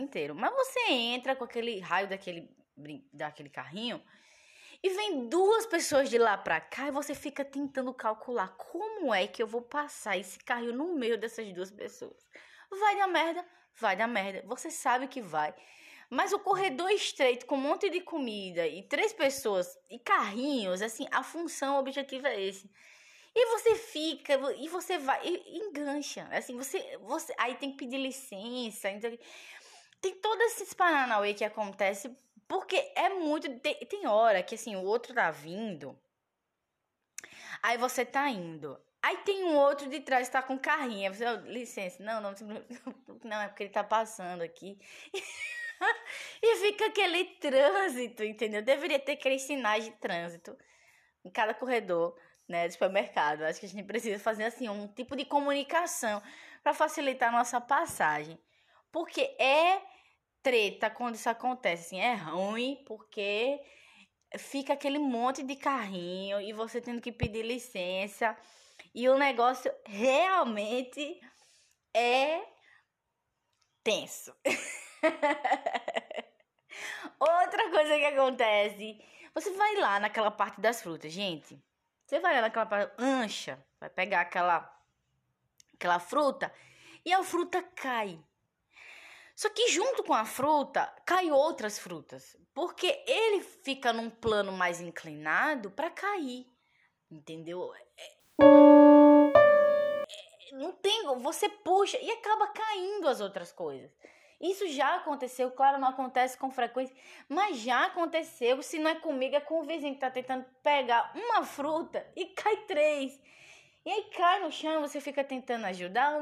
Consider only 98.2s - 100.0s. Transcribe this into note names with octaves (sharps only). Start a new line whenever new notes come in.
D4 C#5
D5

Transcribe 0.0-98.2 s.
inteiro. Mas você entra com aquele raio daquele daquele carrinho e vem duas pessoas de lá pra cá e você fica tentando calcular como é que eu vou passar esse carrinho no meio dessas duas pessoas. Vai dar merda, vai dar merda. Você sabe que vai. Mas o corredor estreito com um monte de comida e três pessoas e carrinhos, assim, a função, o objetivo é esse. E você fica, e você vai, e engancha. Assim, você, você. Aí tem que pedir licença. Então, tem todos esses paranauê que acontece porque é muito. Tem, tem hora que assim, o outro tá vindo. Aí você tá indo. Aí tem um outro de trás que tá com carrinho. Você, oh, licença, não, não, não, é porque ele tá passando aqui. e fica aquele trânsito, entendeu? Deveria ter aqueles sinais de trânsito em cada corredor, né, do supermercado. Acho que a gente precisa fazer assim um tipo de comunicação para facilitar a nossa passagem. Porque é treta quando isso acontece. Assim, é ruim porque fica aquele monte de carrinho e você tendo que pedir licença. E o negócio realmente é tenso. Outra coisa que acontece, você vai lá naquela parte das frutas, gente. Você vai lá naquela parte, ancha, vai pegar aquela aquela fruta e a fruta cai. Só que junto com a fruta, cai outras frutas. Porque ele fica num plano mais inclinado para cair. Entendeu?